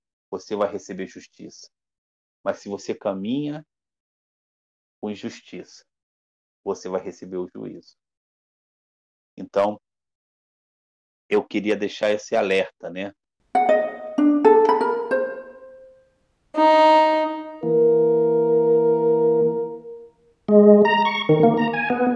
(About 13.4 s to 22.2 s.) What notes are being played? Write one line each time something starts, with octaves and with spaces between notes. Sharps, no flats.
F#5
D#5
D4
A4
B5
A#4
C5
D#4
E3 A#3 A#4
G#3
A#5
C#6
D#3
A#3
A#5
G#5
B3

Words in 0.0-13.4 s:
você vai receber justiça. Mas se você caminha com injustiça, você vai receber o juízo. Então, eu queria deixar esse alerta, né,